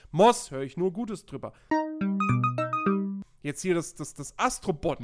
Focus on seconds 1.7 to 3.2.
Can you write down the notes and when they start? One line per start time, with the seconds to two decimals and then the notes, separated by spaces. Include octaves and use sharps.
1.71 D#4 A#5
2.01 G3
2.20 D#6
2.29 B2 D6
2.44 D#6
2.58 D#4 E6
2.73 D#6
2.86 G3